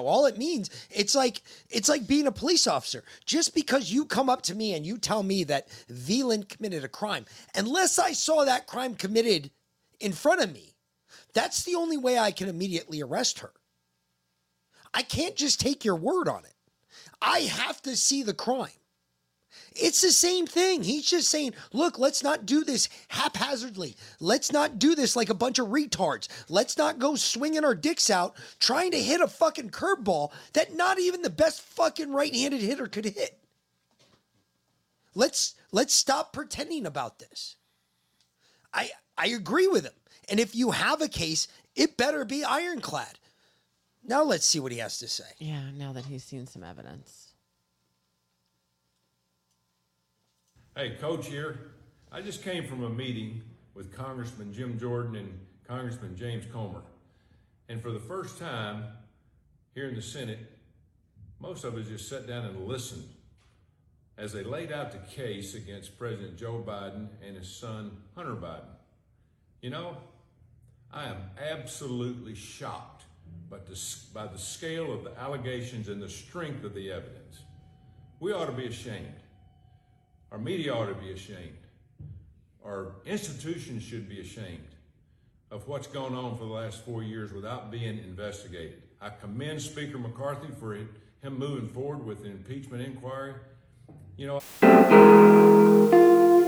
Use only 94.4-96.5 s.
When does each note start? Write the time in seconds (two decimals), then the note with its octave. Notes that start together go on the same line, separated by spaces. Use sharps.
94.62 F#2 B2 G3 A3 C4
94.91 E3 G#3 A#4
95.93 F4